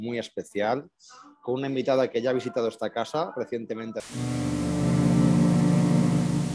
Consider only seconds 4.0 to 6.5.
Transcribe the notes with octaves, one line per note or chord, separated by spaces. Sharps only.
D#2 B2 D3 F3
C3
B2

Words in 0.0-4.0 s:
muy especial con una invitada que ya ha visitado esta casa recientemente,